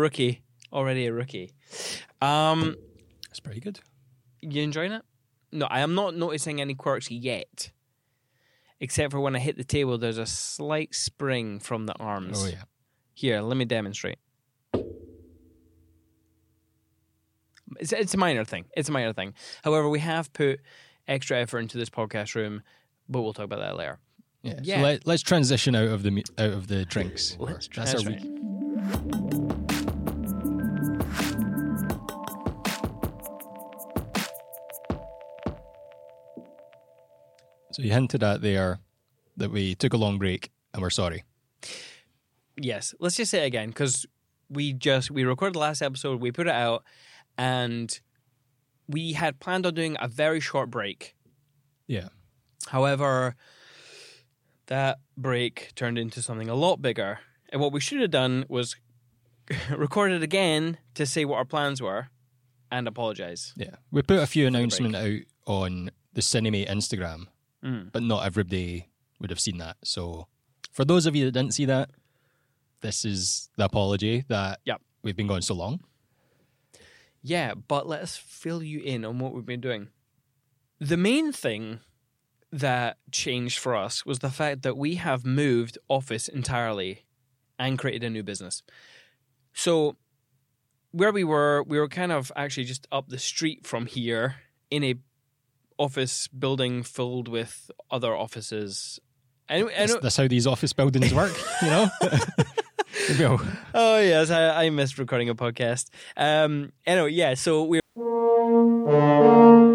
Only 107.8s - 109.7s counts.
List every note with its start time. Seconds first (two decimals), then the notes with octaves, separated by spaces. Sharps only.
107.98 A#3
108.86 D3
109.21 A#3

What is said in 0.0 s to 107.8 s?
rookie. Already a rookie. Um, It's pretty good. you enjoying it? No, I am not noticing any quirks yet. Except for when I hit the table, there's a slight spring from the arms. Oh yeah. Here, let me demonstrate. It's, it's a minor thing. It's a minor thing. However, we have put extra effort into this podcast room, but we'll talk about that later. Yeah. Yeah. So let, let's transition out of the out of the drinks. Let's That's our week. So you hinted at there that we took a long break and we're sorry. Yes, let's just say it again because we just we recorded the last episode, we put it out, and we had planned on doing a very short break. Yeah. However, that break turned into something a lot bigger, and what we should have done was record it again to say what our plans were and apologize. Yeah. We put a few break. announcement out on the Cinemate Instagram, Mm. but not everybody would have seen that. So for those of you that didn't see that, this is the apology that Yep. we've been going so long. Yeah, but let us fill you in on what we've been doing. The main thing that changed for us was the fact that we have moved office entirely and created a new business. So, where we were, we were kind of actually just up the street from here in a office building filled with other offices. And, and That's, that's how these office buildings work, you know? Oh yes, I, I missed recording a podcast. Um, anyway, yeah, so we